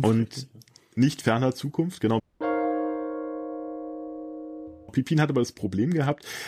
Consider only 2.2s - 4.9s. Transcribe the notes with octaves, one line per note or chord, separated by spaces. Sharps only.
D#4 A#4 C5 C#5 F5 C#6